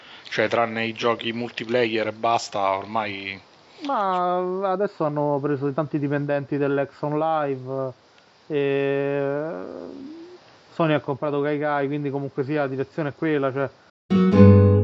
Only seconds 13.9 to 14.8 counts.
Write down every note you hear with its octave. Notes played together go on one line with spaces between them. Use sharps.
F#3 A#3 F#4
G2 G#3 B3 D4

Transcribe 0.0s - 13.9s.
Cioè, tranne i giochi multiplayer e basta, ormai Ma adesso hanno preso tanti dipendenti dell'Exxon Live e Sony ha comprato Gaigai, quindi comunque sia la direzione è quella, cioè